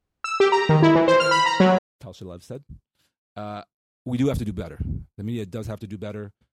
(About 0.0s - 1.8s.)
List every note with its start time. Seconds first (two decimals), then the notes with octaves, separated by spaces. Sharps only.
0.24 E6
0.40 G4
0.52 A#5
0.69 D#3
0.83 E4
0.95 E3
1.08 C5
1.20 F6
1.31 B5
1.46 A#5
1.60 F#3